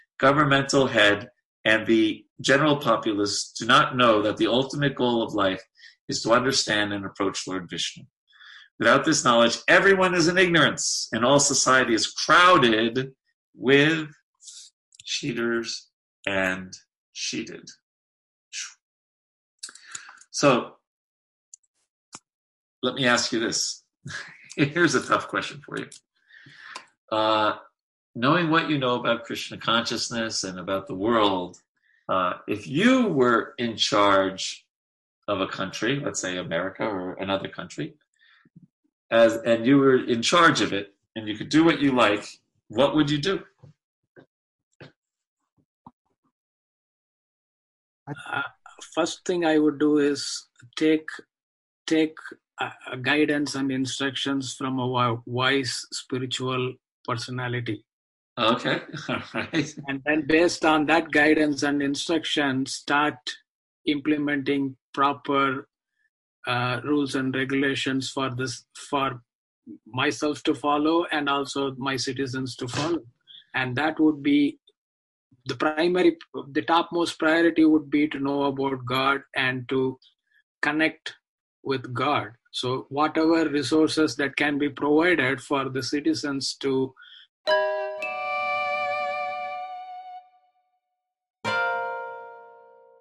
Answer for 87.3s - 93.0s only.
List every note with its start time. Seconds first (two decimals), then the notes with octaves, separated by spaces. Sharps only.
87.47 G4 D#5 B5 G#6
88.02 D5 F#5 E7
91.45 A#4 C5 D5 F5 B5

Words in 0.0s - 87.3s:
governmental head and the general populace do not know that the ultimate goal of life is to understand and approach Lord Vishnu. Without this knowledge, everyone is in ignorance, and all society is crowded with cheaters and cheated. So, let me ask you this. Here's a tough question for you. Uh, knowing what you know about Krishna consciousness and about the world, uh, if you were in charge of a country, let's say America or another country, as and you were in charge of it, and you could do what you like, what would you do? Uh, first thing I would do is take take uh, guidance and instructions from a wise spiritual personality. Okay, right. And then based on that guidance and instruction, start implementing proper uh, rules and regulations for this for myself to follow and also my citizens to follow. And that would be the primary, the topmost priority would be to know about God and to connect with God. So whatever resources that can be provided for the citizens to